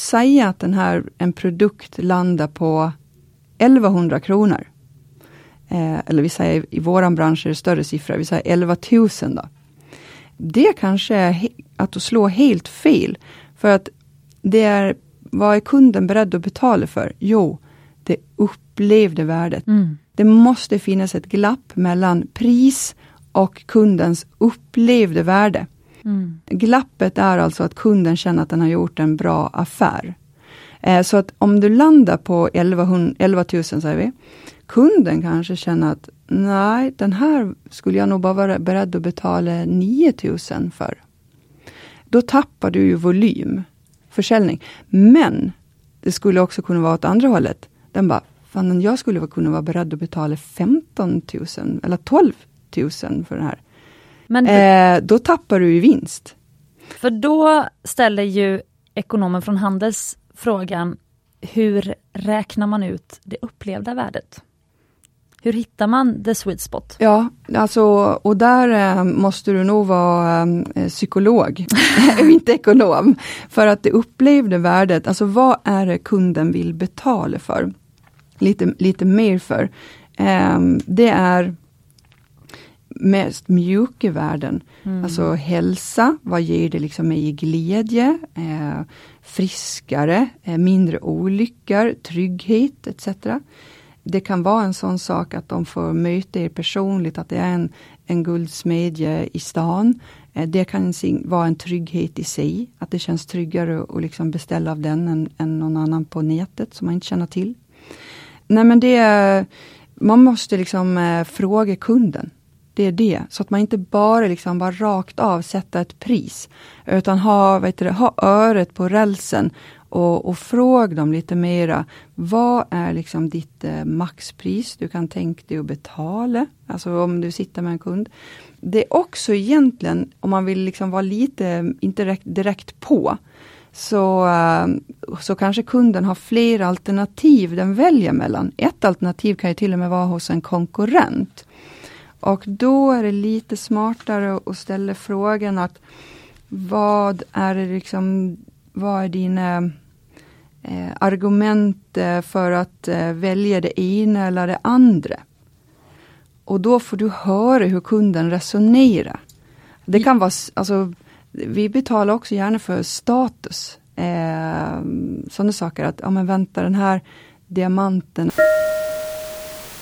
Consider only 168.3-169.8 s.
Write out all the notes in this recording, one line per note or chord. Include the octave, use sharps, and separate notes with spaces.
D#5 F6 A#6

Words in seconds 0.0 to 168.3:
säga att den här, en produkt landar på 1100 kronor. Eh, eller vi säger i våran bransch är det större siffror, vi säger 11 000 då. Det kanske är att du slår helt fel. För att det är, vad är kunden beredd att betala för? Jo, det upplevde värdet. Mm. Det måste finnas ett glapp mellan pris och kundens upplevde värde. Mm. Glappet är alltså att kunden känner att den har gjort en bra affär. Eh, så att om du landar på 11, 11 000 säger vi, kunden kanske känner att nej, den här skulle jag nog bara vara beredd att betala 9 000 för. Då tappar du ju volym, försäljning. Men det skulle också kunna vara åt andra hållet. Den bara, fan jag skulle kunna vara beredd att betala 15 000 eller 12 000 för den här. Men Eh, då tappar du ju vinst. för då ställer ju ekonomen från Handels frågan, hur räknar man ut det upplevda värdet? Hur hittar man the sweet spot? Ja, alltså, och där eh, måste du nog vara eh, psykolog, inte ekonom. För att det upplevde värdet, alltså vad är det kunden vill betala för? Lite, lite mer för. Eh, det är mest mjuka värden. Mm. Alltså hälsa, vad ger det liksom mig i glädje? Eh, friskare, mindre olyckor, trygghet etc. Det kan vara en sån sak att de får möta er personligt, att det är en, en guldsmedje i stan. Eh, det kan vara en trygghet i sig, att det känns tryggare att liksom beställa av den än, än någon annan på nätet som man inte känner till. Nej men det, man måste liksom eh, fråga kunden. Det är det, så att man inte bara liksom bara rakt av sätta ett pris. Utan ha, vet du, ha öret på rälsen och, och fråga dem lite mera. Vad är liksom ditt eh, maxpris du kan tänka dig att betala? Alltså om du sitter med en kund. Det är också egentligen, om man vill liksom vara lite, inte direkt, direkt på, så, eh, så kanske kunden har fler alternativ den väljer mellan. Ett alternativ kan ju till och med vara hos en konkurrent. Och då är det lite smartare att ställa frågan att vad är det liksom, vad är dina eh, argument eh, för att eh, välja det ena eller det andra? Och då får du höra hur kunden resonerar. Det kan vara, alltså, vi betalar också gärna för status. Eh, sådana saker att, ja men vänta den här diamanten